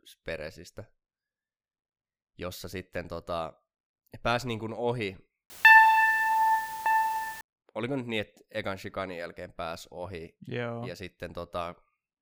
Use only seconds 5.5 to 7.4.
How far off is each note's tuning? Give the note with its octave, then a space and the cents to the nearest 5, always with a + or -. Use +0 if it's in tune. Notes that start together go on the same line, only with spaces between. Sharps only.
A5 +10
A5 +10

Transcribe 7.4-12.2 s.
Oliko nyt niin, että ekan shikanin jälkeen pääsi ohi, Joo, ja sitten tota,